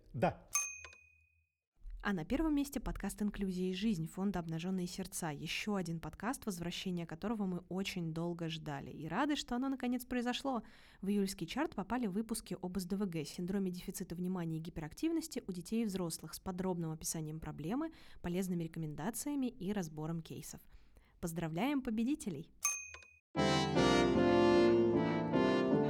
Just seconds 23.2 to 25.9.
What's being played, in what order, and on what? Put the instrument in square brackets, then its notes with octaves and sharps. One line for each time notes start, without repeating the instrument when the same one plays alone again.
[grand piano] E2 D3 G3 [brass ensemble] C4 E4
[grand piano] C2 C3 F3 C4 [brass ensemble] A#3 D4
[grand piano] A2 F3 C4 [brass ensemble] D4 F4
[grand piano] A2 F3 A#3
[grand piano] E3 A#3 D4 A4 [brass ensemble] C4 E4
[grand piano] C3 G3 C4 E4 A#4 [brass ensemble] D4 F4
[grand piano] D3 A3 D4